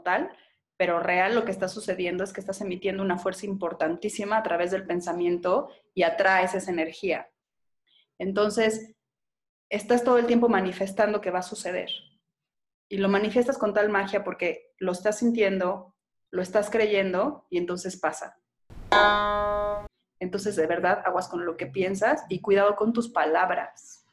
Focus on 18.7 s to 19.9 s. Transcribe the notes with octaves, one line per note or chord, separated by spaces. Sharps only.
G#3